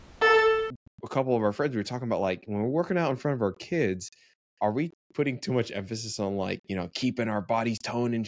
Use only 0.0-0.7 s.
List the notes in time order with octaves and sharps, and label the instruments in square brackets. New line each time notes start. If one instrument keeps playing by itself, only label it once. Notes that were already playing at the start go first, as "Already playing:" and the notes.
[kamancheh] A4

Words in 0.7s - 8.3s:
a couple of our friends we were talking about like when we're working out in front of our kids, are we putting too much emphasis on like you know keeping our bodies tone and